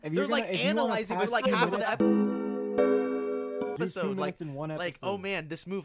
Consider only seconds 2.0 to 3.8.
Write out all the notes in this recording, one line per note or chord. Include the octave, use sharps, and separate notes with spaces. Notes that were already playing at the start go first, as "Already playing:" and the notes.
Already playing: G#3 C4 E4 G#4 B4
C4 G#4 B4 D5
C4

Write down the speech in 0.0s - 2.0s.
They're, you're gonna- like, if you wanna analyzing pass like, half of the minutes, do